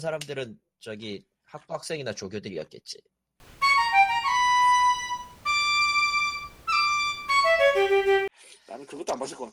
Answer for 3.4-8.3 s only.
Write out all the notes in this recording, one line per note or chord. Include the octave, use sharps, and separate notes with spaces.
C#6
A#5
G5
A#5
C#6
B5
D6
E6
D6
C#6
E5
C#5
G4
G4
G4